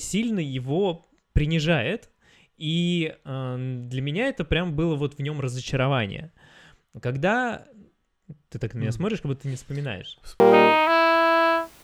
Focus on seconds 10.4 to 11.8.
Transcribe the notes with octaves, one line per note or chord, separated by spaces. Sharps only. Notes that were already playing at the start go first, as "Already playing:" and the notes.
Already playing: A#2 G3 A#3
D#4
E4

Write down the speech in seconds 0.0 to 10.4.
сильно его принижает. И э, для меня это прям было вот в нем разочарование. Когда... Ты так на меня Мгм. смотришь, как будто ты не вспоминаешь. Всп-